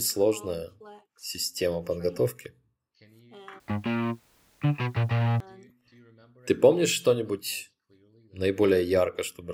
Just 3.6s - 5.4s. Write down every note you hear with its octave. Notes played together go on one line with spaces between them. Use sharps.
G#2
A#2
D3
B2
A#2
A#2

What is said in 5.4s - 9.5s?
Ты помнишь что-нибудь наиболее ярко, чтобы